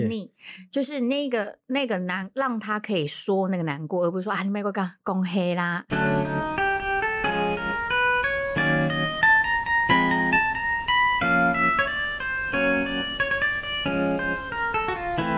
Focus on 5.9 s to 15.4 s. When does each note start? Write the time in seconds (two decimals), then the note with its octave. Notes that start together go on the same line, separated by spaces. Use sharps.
5.91 D3 F#3 A3 C#4 D4
6.25 D#4
6.58 G4
6.80 G4
7.02 A4
7.24 F3 G#3 C#4 G#4
7.57 A#4
7.90 B4
8.24 C#5
8.56 D#3 F#3 A#3 C#4 D5
8.90 D#5
9.23 A5
9.44 A#5
9.66 A#5
9.89 F3 G#3 C4 B5
10.11 A#5
10.33 A5
10.55 A#5
10.88 B5
11.21 F3 A#3 C#4 F5
11.54 E5
11.79 C#5
11.87 D5
12.20 C5
12.53 F#3 A#3 C#4 C#5
12.86 D5
13.20 C#5
13.31 C#5
13.42 D5
13.63 D5
13.86 F3 G#3 C#4
14.19 C5
14.52 A#4
14.74 A4
14.88 F#4
14.96 F4
15.18 E3 A3 C4 E4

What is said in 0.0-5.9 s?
沉溺，就是那个那个难，让他可以说那个难过，而不是说啊，你没给我讲公黑啦。